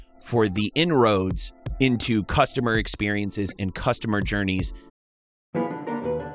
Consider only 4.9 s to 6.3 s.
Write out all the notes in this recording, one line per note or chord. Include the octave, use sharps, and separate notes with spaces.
E3 F3 G#3 B3 E4 F4
D3 D4
D3 G3 A#3 D4 A#4 A#5
D#2 B2 B4
D3 D4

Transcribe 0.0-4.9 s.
for the inroads into customer experiences and customer journeys